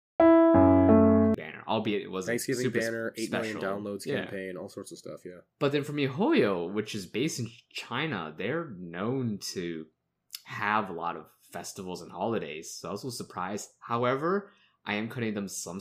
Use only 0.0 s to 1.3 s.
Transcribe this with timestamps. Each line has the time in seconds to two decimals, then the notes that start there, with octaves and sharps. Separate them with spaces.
0.20 E4
0.54 F#2
0.89 A3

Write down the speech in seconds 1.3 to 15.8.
banner, albeit it wasn't Thanksgiving super banner, eight million special. downloads Yeah. campaign, all sorts of stuff. Yeah, But then for MiHoYo, which is based in China, they're known to have a lot of festivals and holidays. So I was surprised. However, I am cutting them some